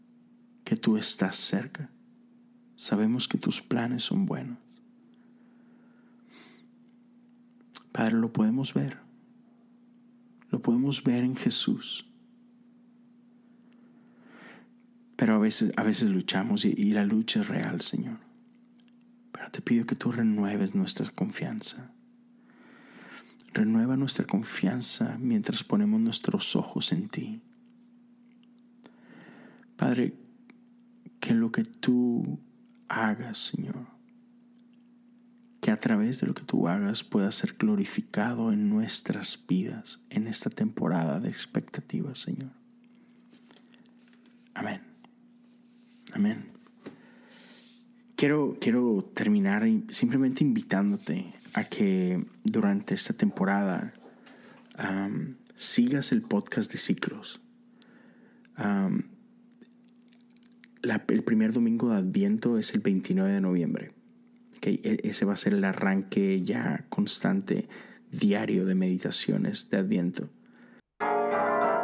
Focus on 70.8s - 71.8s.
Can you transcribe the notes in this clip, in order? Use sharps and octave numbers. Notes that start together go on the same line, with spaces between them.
D3 F#3 A#3 G#4
G2 E3 G#3 G4
F4
D#3 F#3 A#3 E4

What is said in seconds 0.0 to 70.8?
que tú estás cerca. Sabemos que tus planes son buenos. Padre, lo podemos ver. Lo podemos ver en Jesús. Pero a veces, a veces luchamos y, y la lucha es real, Señor. Pero te pido que tú renueves nuestra confianza. Renueva nuestra confianza mientras ponemos nuestros ojos en ti. Padre, que lo que tú hagas, Señor, que a través de lo que tú hagas pueda ser glorificado en nuestras vidas en esta temporada de expectativa, Señor. Amén. Amén. Quiero, quiero terminar simplemente invitándote a que durante esta temporada sigas el podcast de ciclos. el primer domingo de Adviento es el 29 de noviembre. E, ese va a ser el arranque ya constante, diario de meditaciones de Adviento.